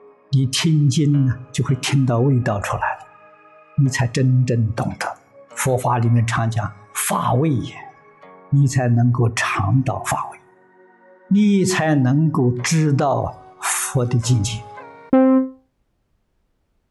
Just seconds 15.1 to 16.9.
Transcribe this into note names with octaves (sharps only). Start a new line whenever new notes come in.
C4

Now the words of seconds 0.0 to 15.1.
你听经呢就会听到味道出来了，你才真正懂得。佛法里面常讲法味也，你才能够尝到法味，你才能够知道佛的境界。